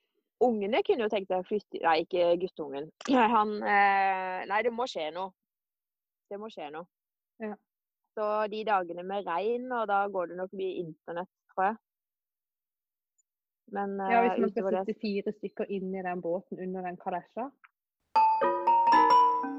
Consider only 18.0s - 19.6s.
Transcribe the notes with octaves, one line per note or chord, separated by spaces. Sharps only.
A5
F4 A4 C#5
A#5
A#5
D#4 F#4 A#4 B5
B5
C#4